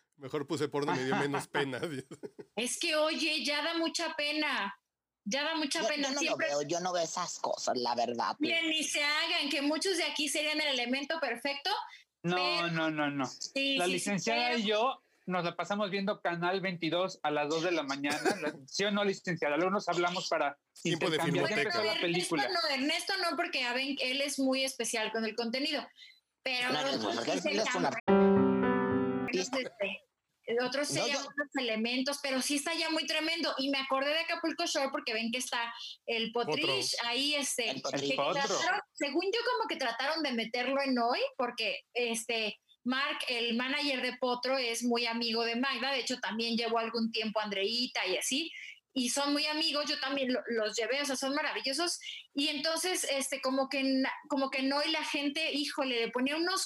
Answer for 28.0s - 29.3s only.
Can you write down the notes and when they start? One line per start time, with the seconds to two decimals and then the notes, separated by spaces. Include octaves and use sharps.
28.07 F#3 G3
28.36 C3
28.63 B3
28.91 C3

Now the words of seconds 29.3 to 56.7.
Otros serían otros elementos, pero sí está ya muy tremendo. Y me acordé de Acapulco Shore porque ven que está el Potrish ahí, este, el según yo como que trataron de meterlo en hoy, porque este Mark, el manager de Potro, es muy amigo de Magda, de hecho también llevó algún tiempo a Andreita y así, y son muy amigos, yo también los llevé, o sea, son maravillosos, y entonces, este, como que, como que no, y la gente, híjole, le ponía unos